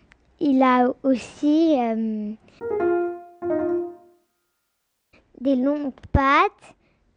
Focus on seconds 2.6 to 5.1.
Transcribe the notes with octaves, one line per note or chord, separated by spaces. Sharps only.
A#4
G#4
F4
F4
D#4
F4
F4